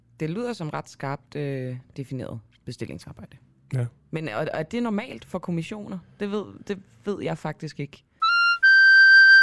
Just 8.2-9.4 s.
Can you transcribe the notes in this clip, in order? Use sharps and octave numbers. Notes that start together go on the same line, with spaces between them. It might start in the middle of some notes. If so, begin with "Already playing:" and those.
E6
F6
G6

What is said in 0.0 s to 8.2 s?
Det lyder som ret skarpt øh, defineret bestillingsarbejde. Ja. Men er, er det normalt for kommissioner? Det ved, det ved jeg faktisk ikke.